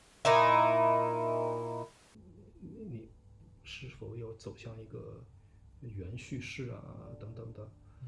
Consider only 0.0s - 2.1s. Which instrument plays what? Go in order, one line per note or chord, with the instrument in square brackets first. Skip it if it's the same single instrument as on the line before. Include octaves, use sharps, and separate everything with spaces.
[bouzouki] A#2 D#4 E4